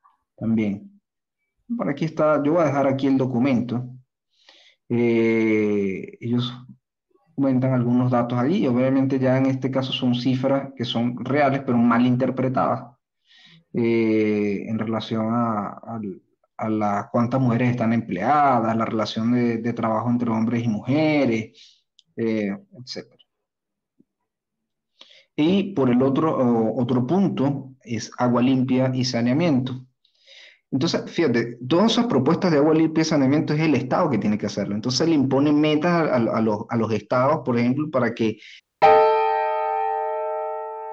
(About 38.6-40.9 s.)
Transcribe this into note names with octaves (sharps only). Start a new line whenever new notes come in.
A4 D#5 G5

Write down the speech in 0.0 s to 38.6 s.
también. Por aquí está, yo voy a dejar aquí el documento. Eh, ellos comentan algunos datos allí, obviamente ya en este caso son cifras que son reales, pero mal interpretadas eh, en relación a, a cuántas mujeres están empleadas, la relación de, trabajo entre hombres y mujeres, etc. Y por el otro, otro punto es agua limpia y saneamiento. Entonces, fíjate, todas esas propuestas de agua limpia y saneamiento es el Estado que tiene que hacerlo. Entonces le imponen metas a, los, a los, estados, por ejemplo, para que